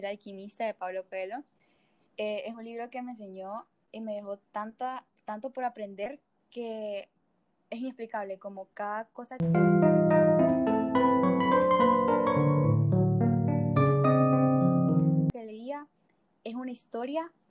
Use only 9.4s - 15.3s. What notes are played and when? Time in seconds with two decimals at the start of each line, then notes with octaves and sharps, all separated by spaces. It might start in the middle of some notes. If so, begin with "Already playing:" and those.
Already playing: E3
9.55 G3 F4 F5
9.82 D#4 D#5
10.10 D#4 D#5
10.39 C4 E4 E5
10.67 A3 A4 A5
10.95 C4 B4 B5
11.23 F#3 C#5 C#6
11.40 B5
11.52 D4 C5 C6
11.71 C6
11.79 A#3 B4 B5
12.08 D4 A#4 A#5
12.27 C#5 C#6
12.37 D3
12.64 A2
12.92 F#3
13.21 A#3
13.48 D4
13.76 C#3 D5 D6
14.04 C4 D#5 D#6
14.33 C4
14.61 F3
14.89 D#3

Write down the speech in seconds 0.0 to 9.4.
alquimista de Pablo Coelho. Eh, es un libro que me enseñó y me dejó tanta, tanto por aprender que es inexplicable, como cada cosa